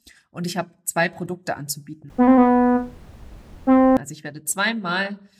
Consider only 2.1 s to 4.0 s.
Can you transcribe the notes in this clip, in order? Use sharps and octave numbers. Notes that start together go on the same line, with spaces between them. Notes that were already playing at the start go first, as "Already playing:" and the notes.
B3
C4
B3
C4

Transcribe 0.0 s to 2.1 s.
Und ich habe zwei Produkte anzubieten.